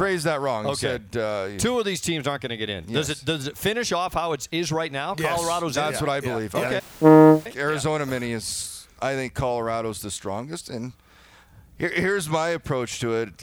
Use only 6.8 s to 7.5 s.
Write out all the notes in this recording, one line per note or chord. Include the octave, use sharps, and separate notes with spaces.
D#3